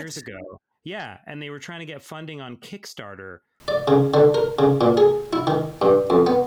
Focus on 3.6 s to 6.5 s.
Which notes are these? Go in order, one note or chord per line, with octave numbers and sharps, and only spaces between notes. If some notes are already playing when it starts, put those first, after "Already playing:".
D5
C#3
D3
A#4
C#3
A#2
G#4
E4
D#3
G2
F2
B3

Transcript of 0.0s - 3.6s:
years ago. Yeah, and they were trying to get funding on Kickstarter.